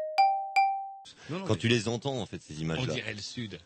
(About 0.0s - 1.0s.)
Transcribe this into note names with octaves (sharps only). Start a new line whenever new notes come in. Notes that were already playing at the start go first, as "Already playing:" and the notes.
Already playing: D#5
G5
G5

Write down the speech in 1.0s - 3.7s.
quand mais- tu les entends en fait ces On images-là. dirait le Sud.